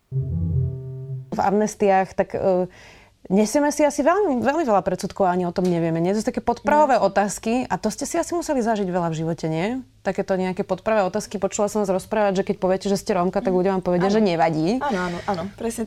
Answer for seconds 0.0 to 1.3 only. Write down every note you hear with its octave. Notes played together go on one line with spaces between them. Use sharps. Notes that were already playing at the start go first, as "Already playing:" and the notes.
C3
F2
E3
F2
C3